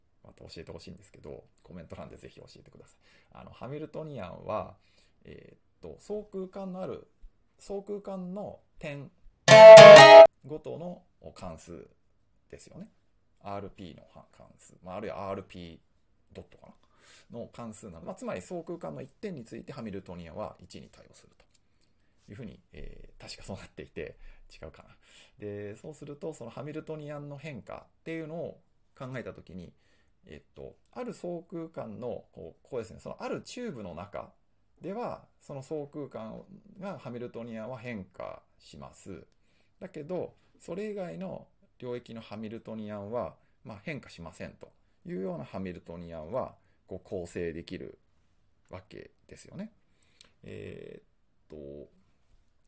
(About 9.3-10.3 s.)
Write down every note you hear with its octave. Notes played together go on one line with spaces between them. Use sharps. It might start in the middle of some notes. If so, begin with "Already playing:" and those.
F3 A3
D#3 G#3 A3 F4
D#4 G#4 E5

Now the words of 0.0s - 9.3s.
また教えてほしいんですけど、コメント欄でぜひ教えてください。あの、ハミルトニアンは、えー、っと、相空間のある、相空間の点